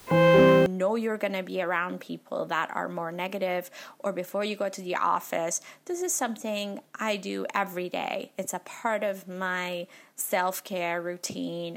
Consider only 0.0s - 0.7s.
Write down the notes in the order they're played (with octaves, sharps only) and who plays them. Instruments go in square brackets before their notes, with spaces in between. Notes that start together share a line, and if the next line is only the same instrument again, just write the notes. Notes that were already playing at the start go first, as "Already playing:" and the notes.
[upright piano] E3 [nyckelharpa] C5
[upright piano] G3 C4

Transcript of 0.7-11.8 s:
know you're going to be around people that are more negative or before you go to the office. This is something I do every day. It's a part of my self care routine,